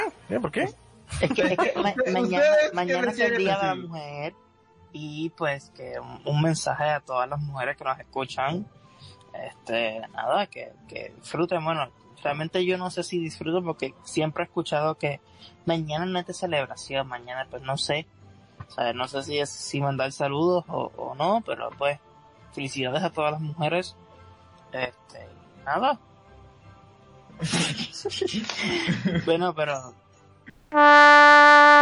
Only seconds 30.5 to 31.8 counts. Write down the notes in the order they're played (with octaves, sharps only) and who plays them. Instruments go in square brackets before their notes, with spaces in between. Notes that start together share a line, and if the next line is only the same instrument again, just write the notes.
[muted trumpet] D4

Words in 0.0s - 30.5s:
¿Qué? ¿Por qué? Es que, es que ma- Ustedes- mañana, mañana es el Día de la. Mujer y pues que un, mensaje a todas las mujeres que nos escuchan, este, nada, que, que disfruten, bueno, realmente yo no sé si disfruto porque siempre he escuchado que mañana no es de celebración, mañana pues no sé, o no sé si es si mandar saludos o, o no, pero pues felicidades a todas las mujeres, este, nada. bueno, pero